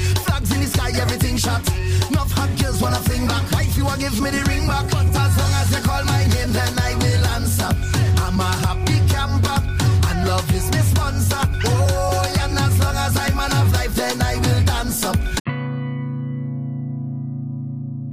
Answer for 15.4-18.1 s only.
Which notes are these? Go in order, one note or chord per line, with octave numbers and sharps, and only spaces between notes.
A2 C#3 B3 B4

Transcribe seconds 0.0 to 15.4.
Flags in the sky, everything shot. Enough hot girls wanna fling back. Wife, you a give me the ring back. But as long as you call my name, then I will answer. I'm a happy camper, and love is my sponsor. Oh, and as long as I'm man of life, then I will dance up.